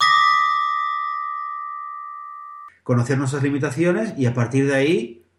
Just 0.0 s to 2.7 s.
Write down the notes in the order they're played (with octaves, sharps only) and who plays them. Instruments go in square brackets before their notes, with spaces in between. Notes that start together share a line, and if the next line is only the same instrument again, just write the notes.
[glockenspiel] D6 D#6 A#6 B6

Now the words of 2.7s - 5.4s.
conocer nuestras limitaciones y a partir de ahí,